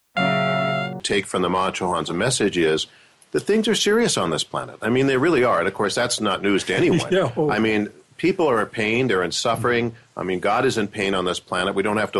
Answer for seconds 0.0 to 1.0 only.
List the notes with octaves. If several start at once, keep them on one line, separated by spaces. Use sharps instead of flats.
A#2 C#3 F#3 E5 F5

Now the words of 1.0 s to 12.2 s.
take from the Maha Chohan's message is that things are serious on this planet. I mean, they really are. And of course, that's not news to anyone. oh. I mean, people are in pain, they're in suffering. I mean, God is in pain on this planet. We don't have to